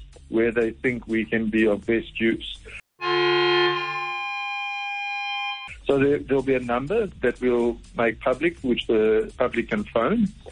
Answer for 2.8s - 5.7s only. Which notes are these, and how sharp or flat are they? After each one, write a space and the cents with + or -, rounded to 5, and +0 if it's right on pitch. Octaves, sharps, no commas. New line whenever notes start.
D3 +0 F4 +20 G#5 +20
G#5 -45 C6 +0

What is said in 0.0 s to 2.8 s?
where they think we can be of best use.